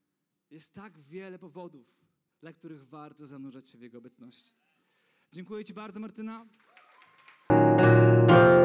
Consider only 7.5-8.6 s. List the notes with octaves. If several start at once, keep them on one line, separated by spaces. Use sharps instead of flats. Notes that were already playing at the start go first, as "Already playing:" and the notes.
Already playing: A#2 D#3 F#3 A#3 C#4 D#4
A#2 F#3
F2 C3 F3 F4